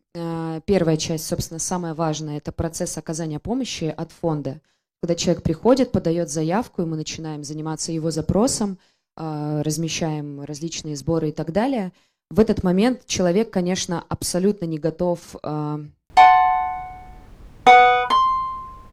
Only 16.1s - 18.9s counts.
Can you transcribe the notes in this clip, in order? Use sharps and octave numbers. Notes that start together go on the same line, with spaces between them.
F#5 A5 C6
B4 F#5 D#6
C6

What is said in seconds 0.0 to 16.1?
Э, Первая часть, собственно, самая важная, это процесс оказания помощи от фонда. Когда человек приходит, подает заявку, и мы начинаем заниматься его запросом, э, размещаем различные сборы и так далее. В этот момент человек, конечно, абсолютно не готов э,